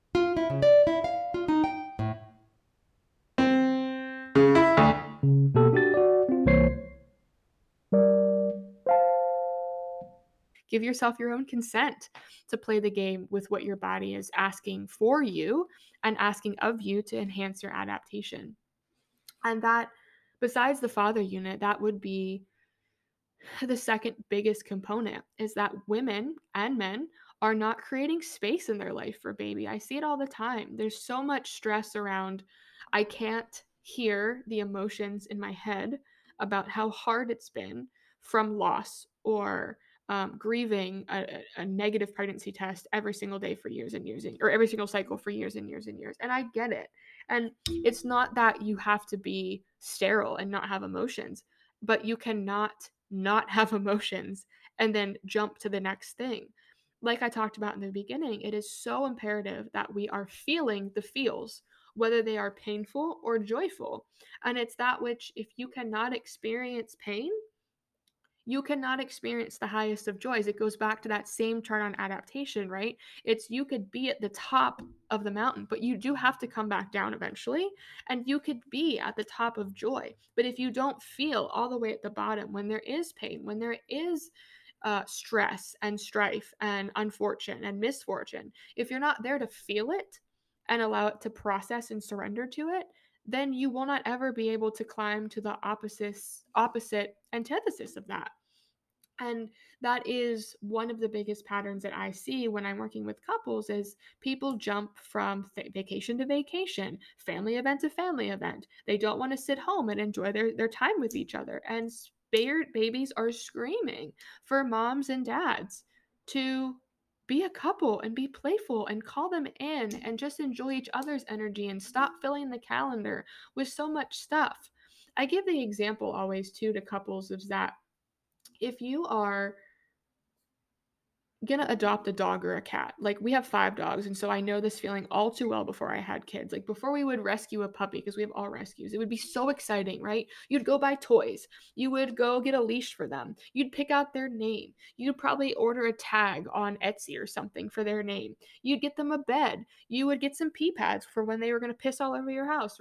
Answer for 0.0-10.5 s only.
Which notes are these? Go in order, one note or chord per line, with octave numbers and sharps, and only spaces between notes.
F4
E4
C#3
D5
E4
F5
F4
D#4
G5
A2
C4
C#3
E4
D2
C#3
B2 A#3 G4 A4
D4 F#4 G4 A6
F#4 D5
C4 F4
C2 E3 A#3 C5 C#5 C7
G3 A#4 D5
C5 F5 A5